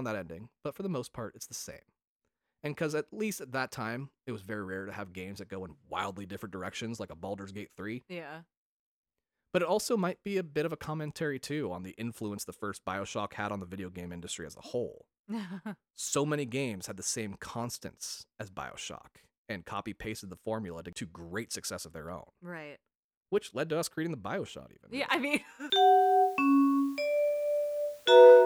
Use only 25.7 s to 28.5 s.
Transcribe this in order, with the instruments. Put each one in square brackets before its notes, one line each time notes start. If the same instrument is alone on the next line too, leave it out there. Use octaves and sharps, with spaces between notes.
[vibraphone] G4 F#5
C#4
D5
[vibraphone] F#4 E5 A#5 [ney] B4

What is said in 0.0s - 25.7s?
on that ending, but for the most part, it's the same. And because at least at that time, it was very rare to have games that go in wildly different directions, like a Baldur's Gate 3. Yeah. But it also might be a bit of a commentary, too, on the influence the first Bioshock had on the video game industry as a whole. So many games had the same constants as Bioshock and copy pasted the formula to, to great success of their own, right. which led to us creating the Bioshock, even. Yeah, I mean,